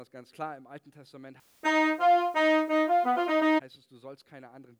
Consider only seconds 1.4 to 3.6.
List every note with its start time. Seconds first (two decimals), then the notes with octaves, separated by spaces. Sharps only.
1.65 D#4
2.00 F4
2.35 D#4
2.70 D#4
2.88 F4
3.05 B3
3.16 F4
3.28 D#4
3.40 D#4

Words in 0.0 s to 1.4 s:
das ganz klar, im Alten Testament